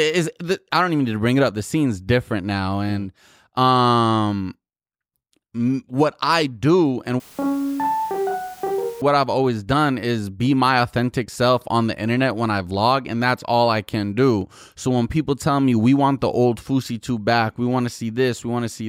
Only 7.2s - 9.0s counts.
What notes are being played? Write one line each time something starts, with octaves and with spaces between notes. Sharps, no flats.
C#4
A5
G4
F#5
G4
A#4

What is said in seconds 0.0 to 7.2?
is the, I don't even need to bring it up. The scene's different now, and um, m- what I do and